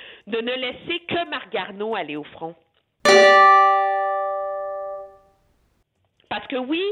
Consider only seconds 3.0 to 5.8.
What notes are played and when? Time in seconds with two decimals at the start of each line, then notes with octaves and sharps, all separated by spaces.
3.05 G4 D5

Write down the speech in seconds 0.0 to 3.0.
de ne laisser que Marc Garneau aller au front.